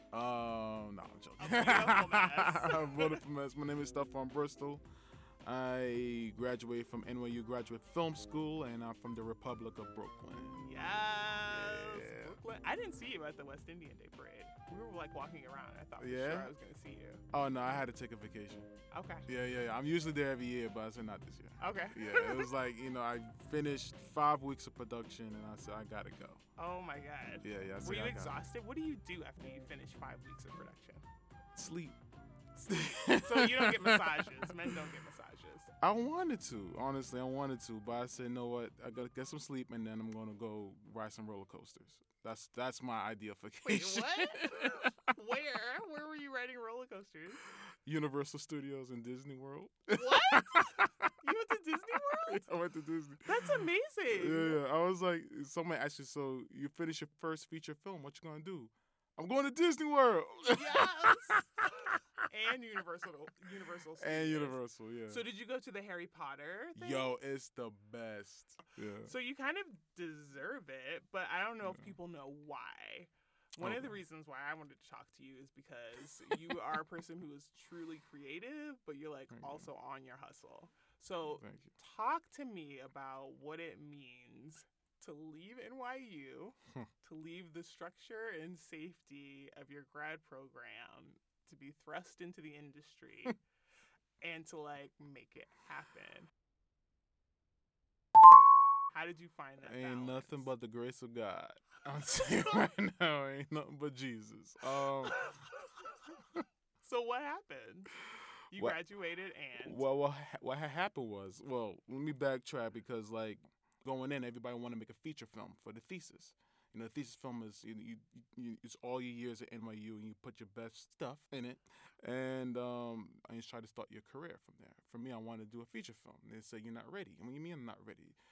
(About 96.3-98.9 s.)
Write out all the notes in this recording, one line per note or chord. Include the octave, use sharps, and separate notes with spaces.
A5
C6
C#6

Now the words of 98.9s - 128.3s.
How did you find that? Ain't nothing but the grace of God. I'm saying right now, ain't nothing but Jesus. Um, so what happened? You What- graduated and well, what what happened was, well, let me backtrack because like going in, everybody want to make a feature film for the thesis. You know, the thesis film is you, you, you it's all your years at NYU and you put your best stuff in it, and um, and you try to start your career from there. For me, I wanted to do a feature film. They say you're not ready. And what do you mean I'm not ready?